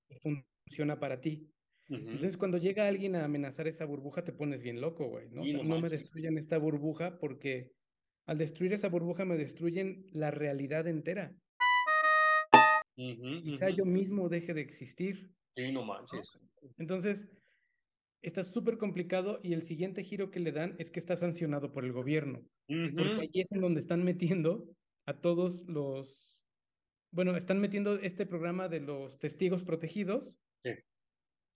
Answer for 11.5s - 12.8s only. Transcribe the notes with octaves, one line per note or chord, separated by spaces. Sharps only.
B5
D#5
D#5
D#5 A5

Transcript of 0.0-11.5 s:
funciona para ti. Entonces, cuando llega alguien a amenazar esa burbuja, te pones bien loco, güey, ¿no? no, me destruyan esta burbuja porque al destruir esa burbuja me destruyen la realidad entera.